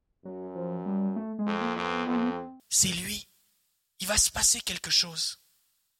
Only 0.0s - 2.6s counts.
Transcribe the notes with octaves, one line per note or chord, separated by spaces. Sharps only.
F#2 F#3
F3
G3
A3
G#3
F2
A#3
F2 A#3
B3
F2 B3
A#3
B3
C4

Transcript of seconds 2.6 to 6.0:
C'est lui. Il va se passer quelque chose.